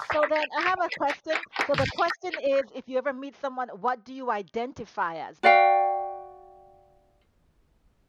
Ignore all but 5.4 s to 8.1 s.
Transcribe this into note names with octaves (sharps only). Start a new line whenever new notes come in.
F#4 D5 F5 G5